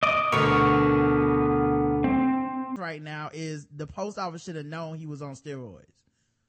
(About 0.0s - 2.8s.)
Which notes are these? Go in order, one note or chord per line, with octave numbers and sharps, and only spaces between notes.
D#5 D6
D2 B2 D3 B3 A#4 C#6
C4